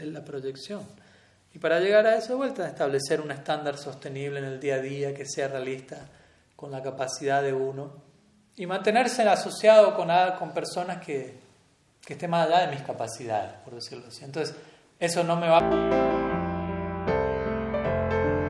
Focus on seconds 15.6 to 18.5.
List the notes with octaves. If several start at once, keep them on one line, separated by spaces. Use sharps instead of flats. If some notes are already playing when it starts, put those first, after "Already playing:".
Already playing: A1 A3 E4 G4
E4 G4
G3 C4 E4
C4 E4
F2
G3
C2 A4 C5
A3
D5
F1 C5 E5
A4 C5
D3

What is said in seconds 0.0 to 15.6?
la proyección. Y para llegar a eso, de vuelta, establecer un estándar sostenible en el día a día, que sea realista con la capacidad de uno, y mantenerse asociado con, personas que, que estén más allá de mis capacidades, por decirlo así. Entonces, eso no me va